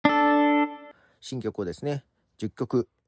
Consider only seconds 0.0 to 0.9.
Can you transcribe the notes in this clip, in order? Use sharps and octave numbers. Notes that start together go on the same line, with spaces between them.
D4 A4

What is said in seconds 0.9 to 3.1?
新曲をですね、10曲